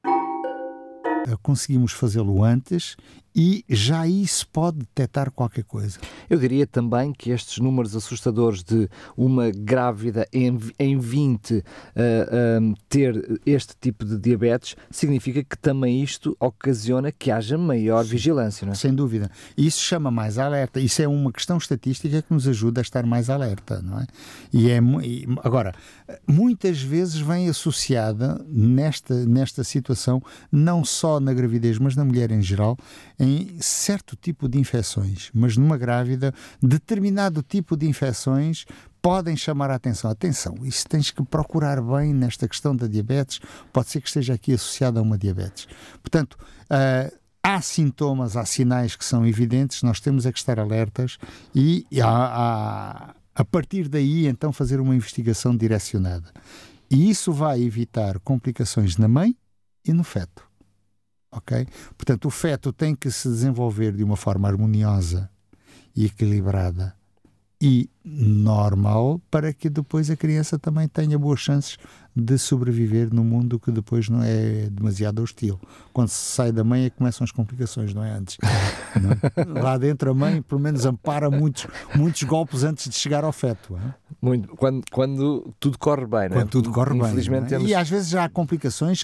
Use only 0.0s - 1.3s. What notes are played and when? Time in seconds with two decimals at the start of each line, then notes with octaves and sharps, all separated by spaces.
0.04 C#4 E4 F4 G4 G5 A#5
0.44 C5
1.04 D#4 E4 A#4 C5 D#5 F5